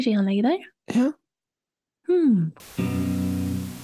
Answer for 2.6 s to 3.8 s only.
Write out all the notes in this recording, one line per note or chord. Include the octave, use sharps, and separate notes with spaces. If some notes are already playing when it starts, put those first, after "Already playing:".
F#2 B2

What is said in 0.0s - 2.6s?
skianlegget der. Ja. Hmm,